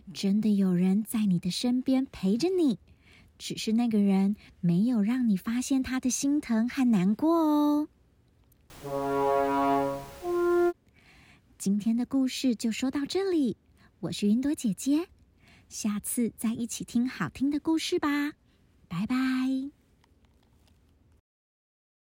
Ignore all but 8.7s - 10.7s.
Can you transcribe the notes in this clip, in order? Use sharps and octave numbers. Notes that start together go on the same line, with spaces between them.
C#3
F4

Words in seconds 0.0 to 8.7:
真的有人在你的身边陪着你，只是那个人没有让你发现他的心疼和难过哦。